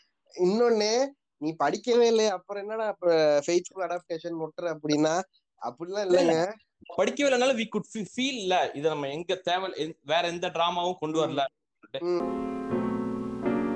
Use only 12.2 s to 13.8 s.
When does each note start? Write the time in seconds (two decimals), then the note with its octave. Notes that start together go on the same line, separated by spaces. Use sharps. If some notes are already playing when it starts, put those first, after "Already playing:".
Already playing: F#3 A3 C4 F4 G#4
12.69 B2 F#3 A3 C4
13.43 C#3 F#3 A#3 D4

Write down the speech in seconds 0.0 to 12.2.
இன்னொன்னு நீ படிக்கவே இல்லை அப்புறம் என்னடா ஃபெய்த்ஃபுல் அடாப்டேஷன் முட்டுற அப்படின்னா அப்படிலாம் இல்லைங்க. படிக்கவே இல்லைனால வி குட் ஃபீல் இல்ல. இதை நம்ம எங்க தேவை வேற எந்த டிராமாவும் கொண்டு வரல.